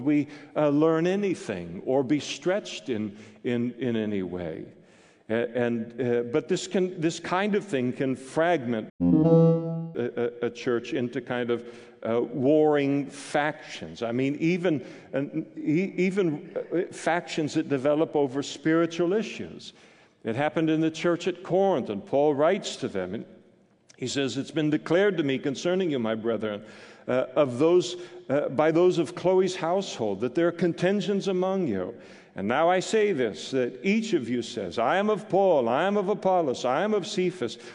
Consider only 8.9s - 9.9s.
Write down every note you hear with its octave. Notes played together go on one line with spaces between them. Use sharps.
F2
D#3
E3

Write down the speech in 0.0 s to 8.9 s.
we learn anything or be stretched in, in, in any way? And, uh, but this, can, this kind of thing can fragment